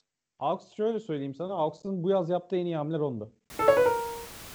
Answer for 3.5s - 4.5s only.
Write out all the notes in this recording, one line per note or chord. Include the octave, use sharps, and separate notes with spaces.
A4
C#5
B4
A#4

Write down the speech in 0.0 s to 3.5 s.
Hawks şöyle söyleyeyim sana. Hawks'ın bu yaz yaptığı en iyi hamle Rondo.